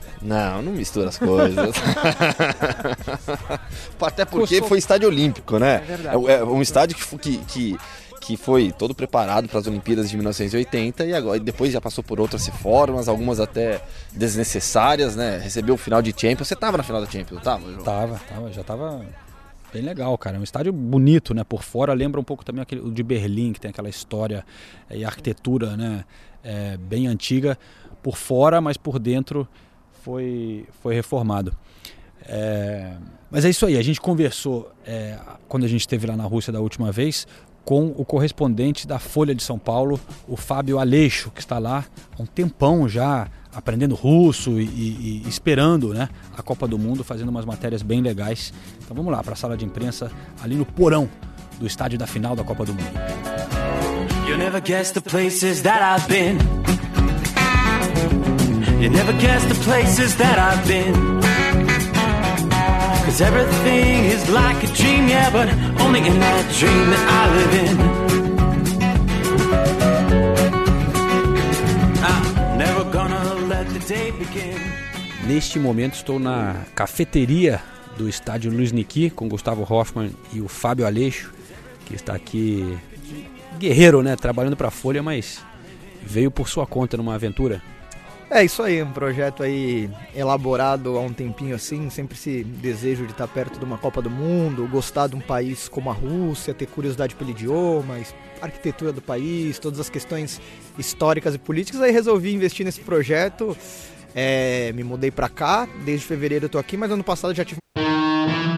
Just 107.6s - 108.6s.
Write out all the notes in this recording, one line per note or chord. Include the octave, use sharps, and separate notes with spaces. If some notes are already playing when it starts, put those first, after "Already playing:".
D#3
E3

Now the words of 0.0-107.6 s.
Não, não mistura as coisas. Até porque foi estádio olímpico, né? É verdade. É, é um estádio que, que, que que foi todo preparado para as Olimpíadas de 1980 e agora depois já passou por outras reformas, algumas até desnecessárias, né? Recebeu o final de Champions. Você estava na final da Champions, tava, João? Tava, tava, já tava bem legal, cara. É um estádio bonito, né? Por fora lembra um pouco também aquele o de Berlim, que tem aquela história e arquitetura, né? É, bem antiga por fora, mas por dentro foi, foi reformado. É, mas é isso aí, a gente conversou é, quando a gente esteve lá na Rússia da última vez com o correspondente da Folha de São Paulo, o Fábio Aleixo, que está lá há um tempão já aprendendo russo e, e, e, esperando né, a Copa do Mundo, fazendo umas matérias bem legais. Então vamos lá para a sala de imprensa, ali no porão do estádio da final da Copa do Mundo. You never guess the places that I've been. You never guess the places that I've been. Cause everything is like a dream, yeah, but only in that dream that I live in. I'm never gonna let the day begin. Neste momento estou na cafeteria do estádio Luiz Niki com Gustavo Hoffman e o Fábio Aleixo, que está aqui guerreiro, né, trabalhando para a Folha, mas veio por sua conta numa aventura. É isso aí, um projeto aí elaborado há um tempinho assim, sempre esse desejo de estar perto de uma Copa do Mundo, gostar de um país como a Rússia, ter curiosidade pelo idioma, arquitetura do país, todas as questões históricas e políticas, aí resolvi investir nesse projeto. É, me mudei para cá, desde fevereiro eu tô aqui, mas ano passado já tive